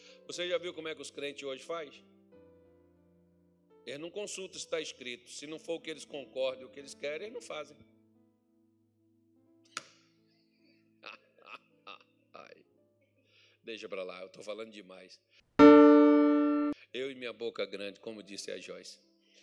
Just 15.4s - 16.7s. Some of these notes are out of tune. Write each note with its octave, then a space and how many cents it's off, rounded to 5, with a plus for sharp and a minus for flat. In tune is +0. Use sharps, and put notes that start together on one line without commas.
D4 +0 A4 +35